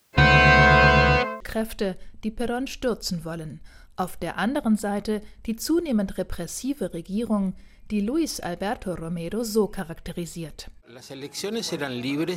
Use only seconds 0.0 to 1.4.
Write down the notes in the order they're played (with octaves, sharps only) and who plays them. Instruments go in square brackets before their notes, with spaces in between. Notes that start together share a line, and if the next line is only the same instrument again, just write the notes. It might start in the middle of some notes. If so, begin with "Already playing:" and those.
[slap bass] C#2 D3 D#3 [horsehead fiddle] A3 C5 [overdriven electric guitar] B3 [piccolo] G6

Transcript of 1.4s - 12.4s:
Kräfte, die Perón stürzen wollen, auf der anderen Seite die zunehmend repressive Regierung, die Luis Alberto Romero so charakterisiert.